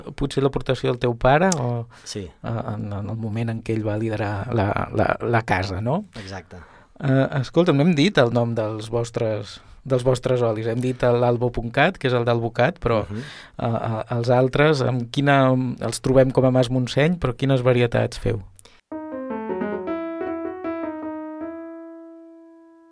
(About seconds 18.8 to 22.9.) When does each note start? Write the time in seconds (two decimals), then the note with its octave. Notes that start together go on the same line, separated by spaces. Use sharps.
18.92 D#4
19.12 C4
19.30 A3
19.49 F#3
19.61 G#3
19.72 F#3
19.87 E4
20.21 F#4
20.27 E4
20.45 F#4
20.64 E4
20.83 D#4
21.02 D#4
21.41 E4